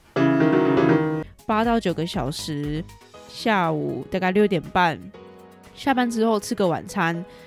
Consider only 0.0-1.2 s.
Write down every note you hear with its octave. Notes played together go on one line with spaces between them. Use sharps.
C#3 E3
D#3
D#3 F#3
C#3
C#3 E3
D#3